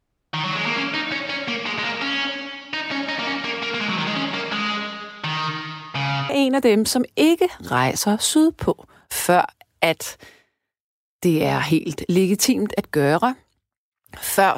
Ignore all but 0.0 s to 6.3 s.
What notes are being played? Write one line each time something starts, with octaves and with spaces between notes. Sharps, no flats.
D#3
F#3
G#3
A#3
C#4
D#4
C#4
C#4
A#3
G#3
G#3
A#3
C#4
D#4
C#4
D#4
A#3
C#4
A#3
A#3
A#3
G#3
F#3
D#3
G#3
C#4
A#3
G#3
D#3
C#3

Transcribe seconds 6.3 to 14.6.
en af dem, som ikke rejser sydpå, før at det er helt legitimt at gøre, før